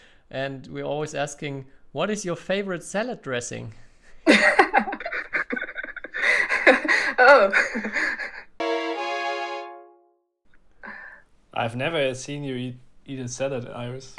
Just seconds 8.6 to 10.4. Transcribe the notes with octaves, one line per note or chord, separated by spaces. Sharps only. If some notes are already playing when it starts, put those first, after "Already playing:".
Already playing: E4 A#4 C#5 F5
F4 G#4 C#5 F5 G#5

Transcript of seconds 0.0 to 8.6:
And we're always asking, what is your favorite salad dressing? oh.